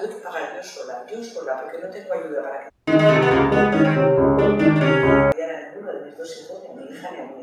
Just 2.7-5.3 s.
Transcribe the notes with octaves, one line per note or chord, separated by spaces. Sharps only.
D#3 G#3
G#3
C3 A3
B3
C#2 A#3
G#3 B3
D#3 C#4
C4
C3
C#2
G#3 D4
D#3 D4
D4
C3 C#4
C#2